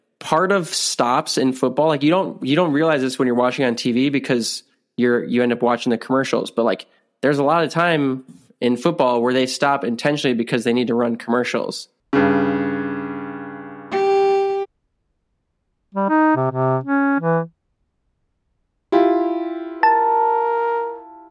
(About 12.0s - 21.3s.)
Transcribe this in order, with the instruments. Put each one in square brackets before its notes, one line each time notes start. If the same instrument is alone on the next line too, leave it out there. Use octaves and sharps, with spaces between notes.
[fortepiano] G2 C#3
[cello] G4
[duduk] G3
D#4
C3
C3
C#4
E3
[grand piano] E4 F4 G4
[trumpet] A#4 [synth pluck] A5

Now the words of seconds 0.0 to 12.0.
Part of stops in football, like you don't you don't realize this when you're watching on TV because you're you end up watching the commercials. But like there's a lot of time in football where they stop intentionally because they need to run commercials.